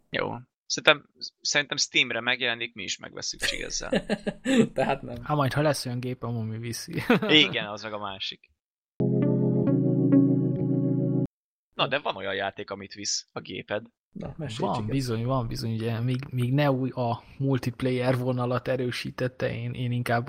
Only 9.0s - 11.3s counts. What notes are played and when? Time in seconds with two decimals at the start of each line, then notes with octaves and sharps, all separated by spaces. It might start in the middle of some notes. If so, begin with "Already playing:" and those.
Already playing: C3 F3 G#3
9.22 D4
9.67 C3 D#3 F#3 C#4
10.12 C#4
10.56 C3 D#3 F#3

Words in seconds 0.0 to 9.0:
Jó. Szerintem, szerintem Steamre megjelenik, mi is megveszünk csigezzel. Tehát nem. Hát majd, ha lesz olyan gép, ami viszi. Igen, az meg a másik.